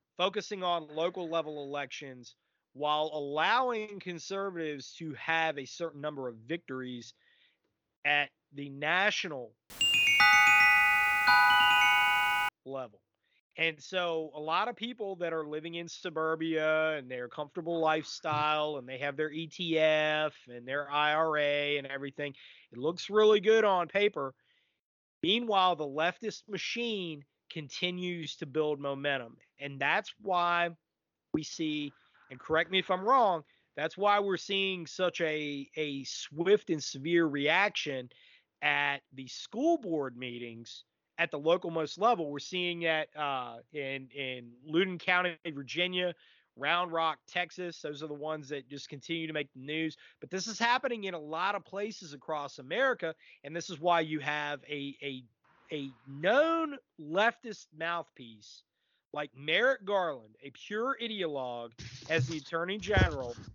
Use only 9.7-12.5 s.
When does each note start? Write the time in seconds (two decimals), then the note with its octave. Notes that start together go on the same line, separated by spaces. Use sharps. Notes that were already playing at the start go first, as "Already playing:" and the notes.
9.81 F7
9.94 D#7
10.07 C#7
10.20 G#5 D#6 F#6 B6
10.33 C#7
10.47 D#7
10.60 B6
11.27 G#5 B5 D#6 F#6
11.50 F#7
11.60 F7
11.71 D#7
11.81 C#7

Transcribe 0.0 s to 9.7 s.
focusing on local level elections while allowing conservatives to have a certain number of victories at the national